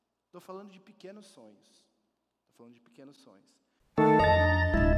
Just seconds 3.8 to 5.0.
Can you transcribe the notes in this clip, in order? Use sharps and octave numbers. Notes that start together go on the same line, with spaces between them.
D#3 A3 A4 A5
F2 D#5 A#5 A6
D4
D1 G#3 E4